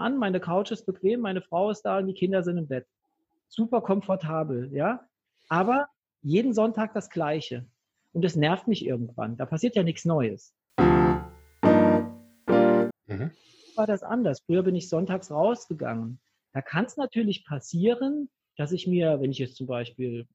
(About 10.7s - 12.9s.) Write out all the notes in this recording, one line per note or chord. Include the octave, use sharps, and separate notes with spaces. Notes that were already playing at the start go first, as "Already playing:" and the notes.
D2 C3 F3
G2 F3 A#3 D#4
A#2 G3 A#3 D4 F4